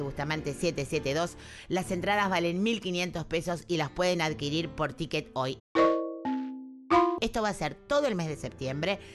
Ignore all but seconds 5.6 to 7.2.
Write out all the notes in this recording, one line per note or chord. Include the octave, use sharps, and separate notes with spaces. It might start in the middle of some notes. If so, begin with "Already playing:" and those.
E4 A#4 C5 D5 D#5 C#6
C4
E4 F4 F5 B5 C6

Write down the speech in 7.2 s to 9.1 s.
Esto va a ser todo el mes de septiembre,